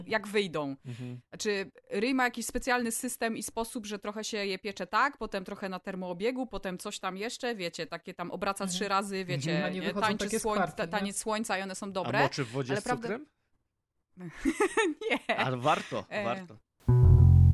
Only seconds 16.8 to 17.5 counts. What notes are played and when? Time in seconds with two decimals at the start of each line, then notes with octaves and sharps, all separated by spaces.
16.89 B2
17.03 F1
17.18 F1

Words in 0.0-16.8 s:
jak wyjdą. Mhm. Znaczy, ryj ma jakiś specjalny system i sposób, że trochę się je piecze tak, potem trochę na termoobiegu, potem coś tam jeszcze, wiecie, takie tam obraca trzy razy, wiecie, Mhm. A nie nie, tańczy takie słoń, skwarki, ta, nie? taniec słońca i one są A dobre. moczy w wodzie ale z cukrem? Nie, A warto, E, warto.